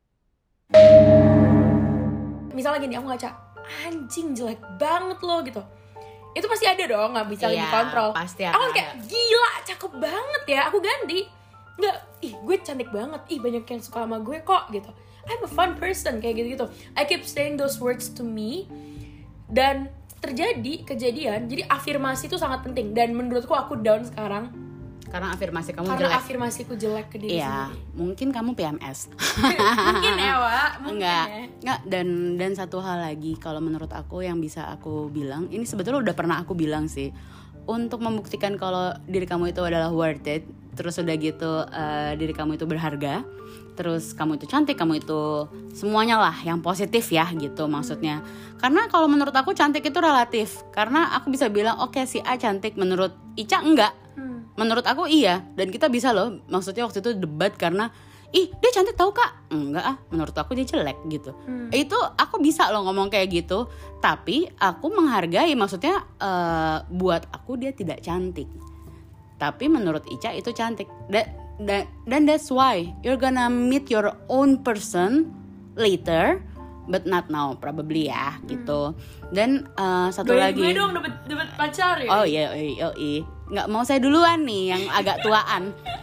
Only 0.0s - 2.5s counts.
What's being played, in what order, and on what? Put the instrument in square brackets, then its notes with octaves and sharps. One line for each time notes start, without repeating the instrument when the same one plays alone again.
[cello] D2 G#2 [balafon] D#5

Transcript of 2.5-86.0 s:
Misalnya gini, aku ngaca anjing jelek banget loh gitu. Itu pasti ada dong, nggak bisa Iya, dikontrol. pasti Aku kayak gila, cakep banget ya. Aku ganti. nggak ih gue cantik banget ih banyak yang suka sama gue kok gitu I'm a fun person kayak gitu gitu I keep saying those words to me dan terjadi kejadian jadi afirmasi itu sangat penting dan menurutku aku down sekarang Karena afirmasi kamu karena jelek. afirmasiku jelek ke diri Iya, sendiri mungkin kamu PMS. mungkin ya Wak mungkin Enggak, ya. enggak dan dan satu hal lagi kalau menurut aku yang bisa aku bilang, ini sebetulnya udah pernah aku bilang sih. Untuk membuktikan kalau diri kamu itu adalah worth it, terus udah gitu eh, diri kamu itu berharga, terus kamu itu cantik, kamu itu semuanya lah yang positif ya gitu maksudnya. Karena kalau menurut aku cantik itu relatif. Karena aku bisa bilang oke si A cantik, menurut Ica enggak. Hmm. Menurut aku iya dan kita bisa loh maksudnya waktu itu debat karena ih dia cantik tahu kak enggak ah menurut aku dia jelek gitu itu aku bisa loh ngomong kayak gitu tapi aku menghargai maksudnya eh, buat aku dia tidak cantik tapi menurut Ica itu cantik dan dan that's why you're gonna meet your own person later but not now probably ya gitu dan eh, satu Doain lagi gue dong dapet, dapet pacar ya Oh iya, iya, iya. Nggak mau saya duluan nih yang agak tuaan.